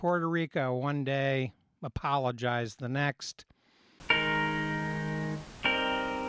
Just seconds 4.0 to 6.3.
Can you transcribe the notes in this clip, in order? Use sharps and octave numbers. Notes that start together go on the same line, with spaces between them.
D#3 G#3 D#4 A#4
G3 C4 D#4 A#4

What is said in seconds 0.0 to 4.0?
Puerto Rico one day, apologized the next.